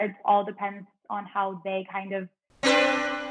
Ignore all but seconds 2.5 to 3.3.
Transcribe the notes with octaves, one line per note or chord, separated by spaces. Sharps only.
C4 D4 B4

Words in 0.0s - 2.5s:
It all depends on how they kind of